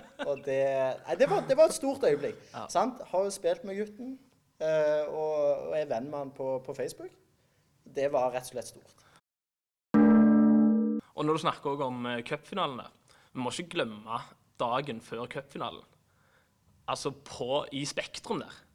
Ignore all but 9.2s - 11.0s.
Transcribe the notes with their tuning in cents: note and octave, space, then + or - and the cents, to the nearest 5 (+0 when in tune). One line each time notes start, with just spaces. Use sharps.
A3 +0 D4 +0 A#4 +35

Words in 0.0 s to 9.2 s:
Og det Nei, det var, det var et stort øyeblikk. Ja. Sant? Har jo spilt med gutten, og, og er venn med han på, på Facebook. Det var rett og slett stort.